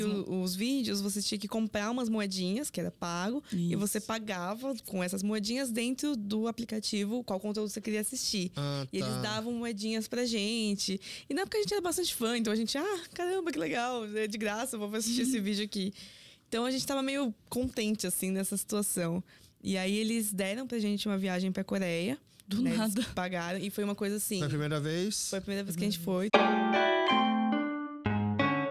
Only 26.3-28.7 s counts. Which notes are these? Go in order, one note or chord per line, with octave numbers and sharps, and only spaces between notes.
G3 A3 F4 G4 G#4 D5
E4 F#4 D5 G5
A3 C4 G5 C6
D4
G#2
D3 C#4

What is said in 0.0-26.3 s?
os vídeos, você tinha que comprar umas moedinhas, que era pago, isso. e você pagava com essas moedinhas dentro do aplicativo qual conteúdo você queria assistir. Ah, e tá. eles davam moedinhas pra gente. E na época a gente era bastante fã, então a gente, ah, caramba, que legal, é de graça, vou assistir esse vídeo aqui. Então a gente tava meio contente, assim, nessa situação. E aí eles deram pra gente uma viagem pra Coreia. Do né? nada. Eles pagaram. E foi uma coisa assim. Foi a primeira vez? Foi a primeira vez que a gente foi,